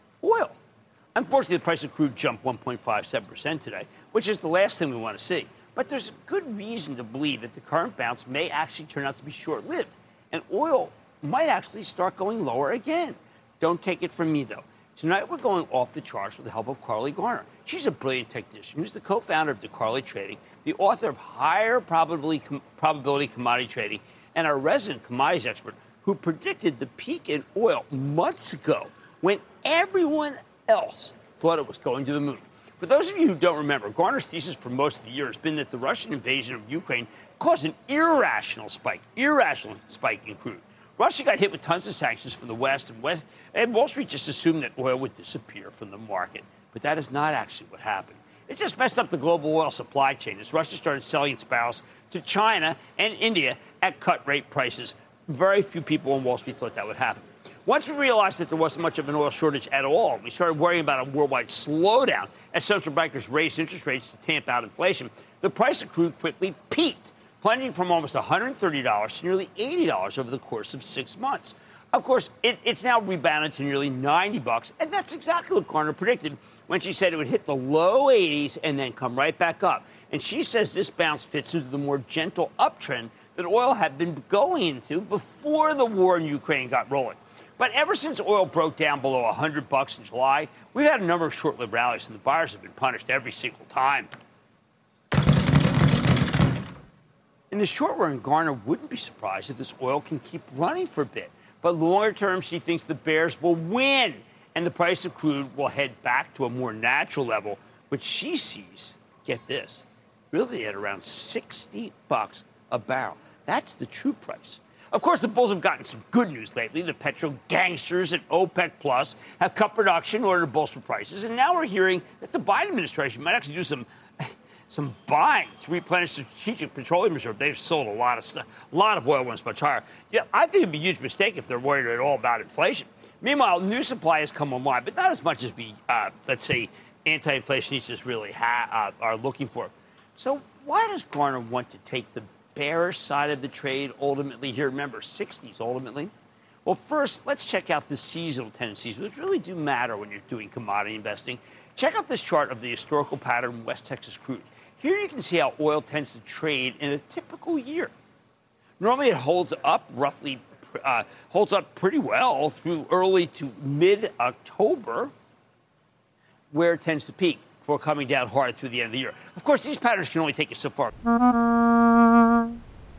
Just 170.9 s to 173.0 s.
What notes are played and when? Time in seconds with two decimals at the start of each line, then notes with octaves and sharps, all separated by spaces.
171.05 A#3
171.19 B3
171.32 A#3